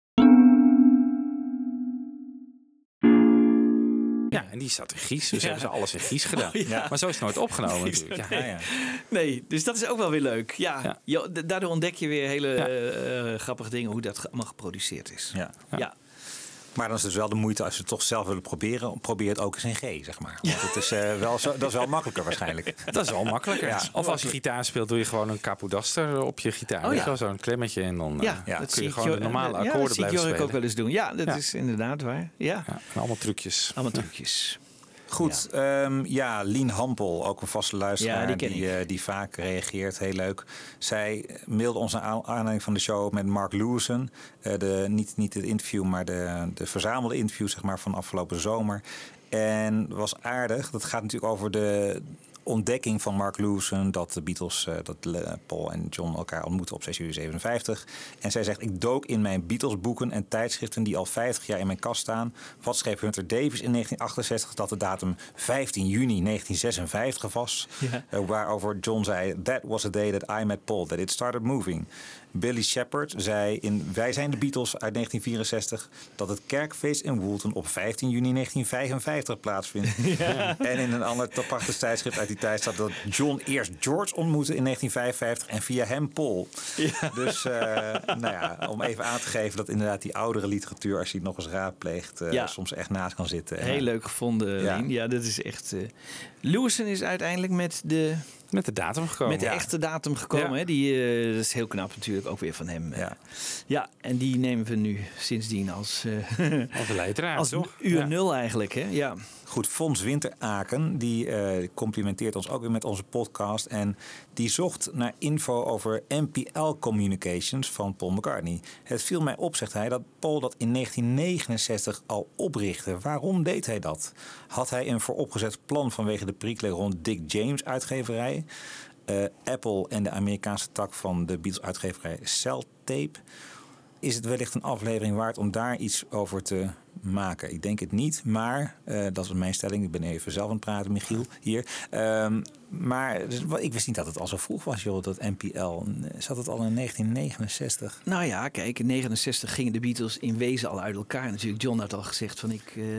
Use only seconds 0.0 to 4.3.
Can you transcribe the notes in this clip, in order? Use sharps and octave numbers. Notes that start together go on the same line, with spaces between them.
B3 C4 D4
A#3 D4 F4 G#4